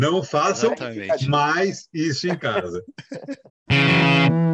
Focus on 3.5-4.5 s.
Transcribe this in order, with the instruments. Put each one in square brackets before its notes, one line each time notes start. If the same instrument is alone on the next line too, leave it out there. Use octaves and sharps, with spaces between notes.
[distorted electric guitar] C#3 [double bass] E3
[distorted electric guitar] F#3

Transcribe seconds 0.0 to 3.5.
Não façam mais isso em casa.